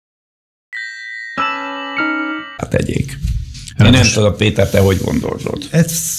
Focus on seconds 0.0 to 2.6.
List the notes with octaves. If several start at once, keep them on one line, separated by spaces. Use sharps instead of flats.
G6 A#6 B6
C#4 B4 A5 D6 E6 F#7
D#4 F6 C#7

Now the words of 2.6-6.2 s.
tegyék. Én nem tudom, Péter, te hogy gondolod? Ez